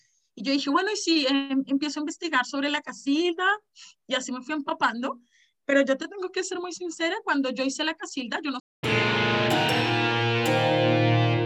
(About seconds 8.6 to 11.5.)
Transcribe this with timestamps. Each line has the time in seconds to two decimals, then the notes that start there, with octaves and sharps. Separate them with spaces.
8.84 A#2 G#3 A4
9.50 D#3 D#4 F4 F#5
9.69 A#2 A#3 B4
10.46 D#3 C5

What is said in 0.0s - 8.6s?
Y yo dije, bueno, y si em, empiezo a investigar sobre la Casilda, y así me fui empapando. Pero yo te tengo que ser muy sincera, cuando yo hice la Casilda, yo no